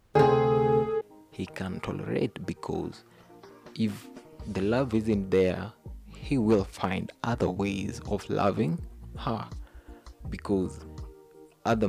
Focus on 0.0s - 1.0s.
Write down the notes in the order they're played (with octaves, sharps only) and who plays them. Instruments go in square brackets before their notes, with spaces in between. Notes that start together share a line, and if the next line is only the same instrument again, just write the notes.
[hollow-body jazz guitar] D2 C3 [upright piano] G#4 [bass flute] A4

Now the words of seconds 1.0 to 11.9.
he can tolerate because if the love isn't there he will find other ways of loving her. Because other